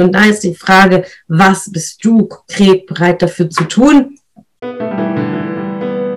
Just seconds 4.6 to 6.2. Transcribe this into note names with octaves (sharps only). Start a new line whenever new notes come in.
B3
A3
G3
E3
D3
E3
G3
B3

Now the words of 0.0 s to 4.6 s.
Und da ist die Frage, was bist du konkret bereit dafür zu tun?